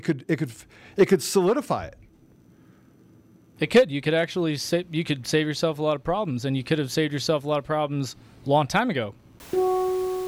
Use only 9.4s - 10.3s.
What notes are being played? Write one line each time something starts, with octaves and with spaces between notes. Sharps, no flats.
F#4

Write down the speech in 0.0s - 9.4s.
could it could it could solidify it. It could. You could actually save. You could save yourself a lot of problems, and you could have saved yourself a lot of problems a long time ago,